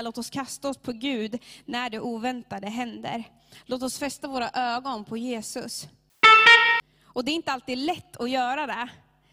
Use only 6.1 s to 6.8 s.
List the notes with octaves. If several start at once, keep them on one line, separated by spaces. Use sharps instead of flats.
A4
A#4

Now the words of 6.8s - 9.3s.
Och det är inte alltid lätt att göra det,